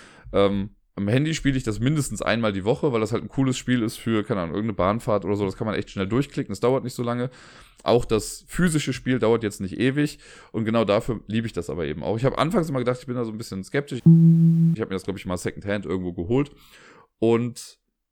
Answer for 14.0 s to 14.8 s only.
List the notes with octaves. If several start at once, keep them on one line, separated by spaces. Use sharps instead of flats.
E3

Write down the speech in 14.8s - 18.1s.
Ich habe mir das, glaube ich, mal Secondhand irgendwo geholt. Und